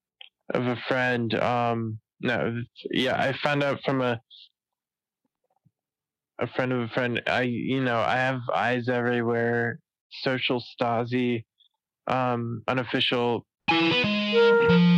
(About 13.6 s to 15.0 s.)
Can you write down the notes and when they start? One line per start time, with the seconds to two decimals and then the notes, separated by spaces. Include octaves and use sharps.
13.69 E4 G#5
13.91 B3
14.04 G#3
14.33 A#4
14.69 F3